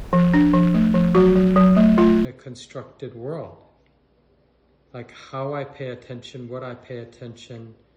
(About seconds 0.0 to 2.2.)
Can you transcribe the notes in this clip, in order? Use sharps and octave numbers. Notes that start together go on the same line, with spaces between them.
F3
D4
F3
A3
F3
F#3 F#4
F#3
F#3
A3
A3 F4